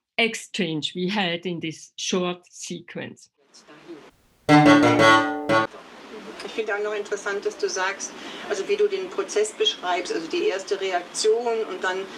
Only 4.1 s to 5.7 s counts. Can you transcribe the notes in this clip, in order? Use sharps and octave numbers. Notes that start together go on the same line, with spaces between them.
D3
A2
A#2
A2
A2